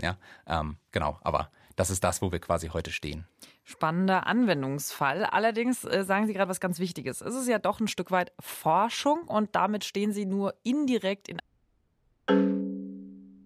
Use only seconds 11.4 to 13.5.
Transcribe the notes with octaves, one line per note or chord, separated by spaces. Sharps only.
G3 C#4 G#4 B4 C5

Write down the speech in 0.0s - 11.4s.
Ja, ähm, genau. Aber das ist das, wo wir quasi heute stehen. Spannender Anwendungsfall. Allerdings äh, sagen Sie gerade was ganz Wichtiges. Es ist ja doch ein Stück weit Forschung und damit stehen Sie nur indirekt in